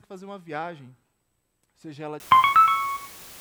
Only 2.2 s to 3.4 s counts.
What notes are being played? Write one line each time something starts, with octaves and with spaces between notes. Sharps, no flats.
C6
C#6
E6
C#6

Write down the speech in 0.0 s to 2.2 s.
que fazer uma viagem, seja ela